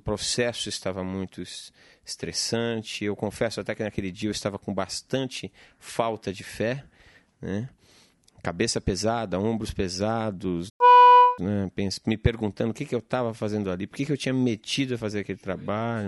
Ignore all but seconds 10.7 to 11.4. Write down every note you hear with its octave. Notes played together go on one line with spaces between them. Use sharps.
B4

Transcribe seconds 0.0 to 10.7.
processo estava muito estressante. Eu confesso até que naquele dia eu estava com bastante falta de fé, né? Cabeça pesada, ombros pesados,